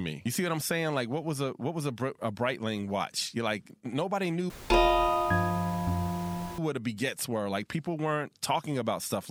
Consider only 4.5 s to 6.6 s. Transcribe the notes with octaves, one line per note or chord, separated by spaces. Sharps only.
E1 F4 D#5 A5 B5
G2 F3 G#6
F#2